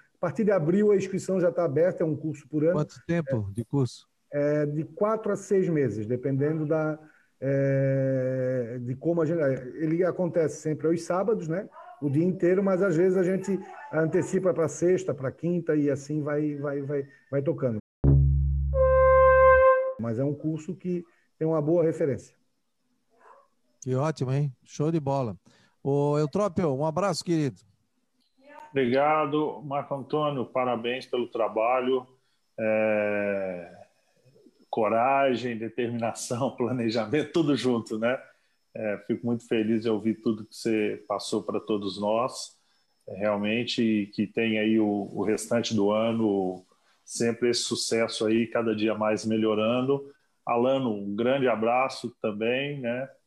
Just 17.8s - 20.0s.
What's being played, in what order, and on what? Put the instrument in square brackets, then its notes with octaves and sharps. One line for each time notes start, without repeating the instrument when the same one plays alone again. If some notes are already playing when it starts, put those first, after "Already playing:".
[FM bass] C#2
[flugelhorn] C5